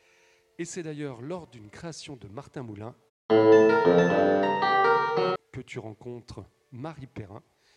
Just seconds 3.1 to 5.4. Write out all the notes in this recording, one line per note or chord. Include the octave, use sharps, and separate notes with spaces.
A2
A5
A#4
F2
A5
G2
A#5
G4
A#4
F#3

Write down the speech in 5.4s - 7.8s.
que tu rencontres Marie Perrin,